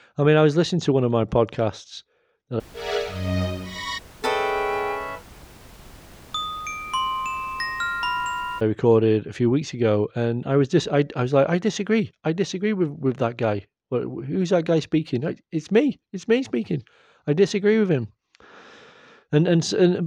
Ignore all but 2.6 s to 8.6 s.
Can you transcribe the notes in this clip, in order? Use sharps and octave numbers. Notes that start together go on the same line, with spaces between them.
G#4 A#4 D5 E5 F#5 G#5
F#2 D#5
B5 C#6 A#6
C#4 G#4 A4 B4 D#5 E5 G5
D#6
D7
C6
E7
A#6
F6
B5
F7